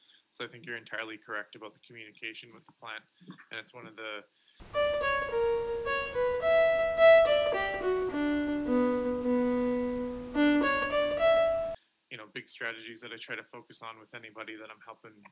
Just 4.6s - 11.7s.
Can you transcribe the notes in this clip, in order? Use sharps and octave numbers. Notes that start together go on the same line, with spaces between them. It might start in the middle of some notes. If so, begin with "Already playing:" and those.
D5
C#5
A#4
C#5
B4
E5
E5
D5
G4
F#4
D4
B3
B3
D4
C#5
D5
E5